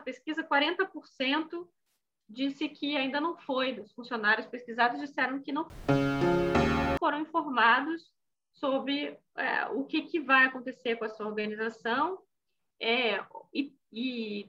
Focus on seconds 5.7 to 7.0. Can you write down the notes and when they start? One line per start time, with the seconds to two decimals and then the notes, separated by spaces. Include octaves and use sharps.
5.88 C#3
6.21 F3
6.55 D#2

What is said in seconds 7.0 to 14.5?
foram informados sobre é, o que, que vai acontecer com a sua organização, é, e, e